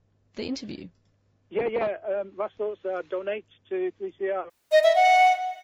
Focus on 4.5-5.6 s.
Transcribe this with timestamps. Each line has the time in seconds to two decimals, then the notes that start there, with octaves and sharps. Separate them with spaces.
4.72 D#5
4.84 E5
4.95 F#5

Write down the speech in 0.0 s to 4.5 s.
the interview? Yeah, yeah. Um, last thoughts are donate to 3CR.